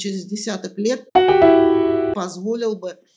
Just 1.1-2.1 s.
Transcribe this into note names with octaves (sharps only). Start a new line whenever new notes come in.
F#4 F#5
G4 G5
E4 E5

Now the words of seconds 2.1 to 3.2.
позволил бы